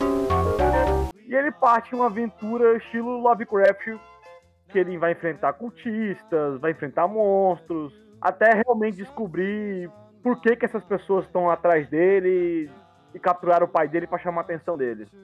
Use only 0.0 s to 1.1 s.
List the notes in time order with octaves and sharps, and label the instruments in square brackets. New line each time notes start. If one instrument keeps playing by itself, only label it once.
[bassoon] C3 [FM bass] C#4 [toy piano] F#4 D#6
[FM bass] F2 [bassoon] C3 [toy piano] G4 D6 [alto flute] F#5
[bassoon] G#2 [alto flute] A#4
[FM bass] C2 [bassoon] D4 [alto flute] F#4 [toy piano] C#5 F#5 G#5
[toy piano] E4 [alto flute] C5
[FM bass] C#2 [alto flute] G4